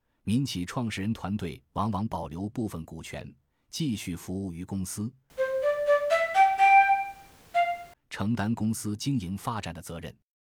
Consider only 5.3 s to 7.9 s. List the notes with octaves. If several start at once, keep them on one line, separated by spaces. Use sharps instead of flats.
C5
D5
D5
E5
G5
G5
F5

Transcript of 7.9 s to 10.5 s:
承担公司经营发展的责任。